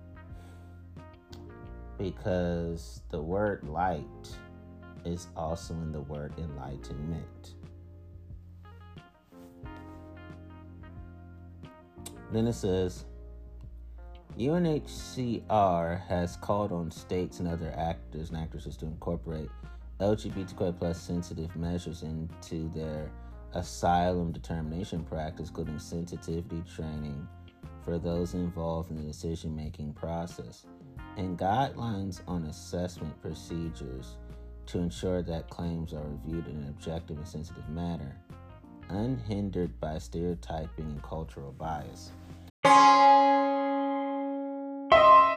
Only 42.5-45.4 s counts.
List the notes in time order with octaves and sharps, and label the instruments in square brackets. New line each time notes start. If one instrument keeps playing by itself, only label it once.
[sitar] C#4 [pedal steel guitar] G#4 C6
[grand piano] D#5 E5 [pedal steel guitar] C6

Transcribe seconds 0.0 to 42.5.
Because the word light is also in the word enlightenment. Then it says, UNHCR has called on states and other actors and actresses to incorporate LGBTQ plus sensitive measures into their asylum determination practice, including sensitivity training for those involved in the decision making process, and guidelines on assessment procedures to ensure that claims are reviewed in an objective and sensitive manner, unhindered by stereotyping and cultural bias.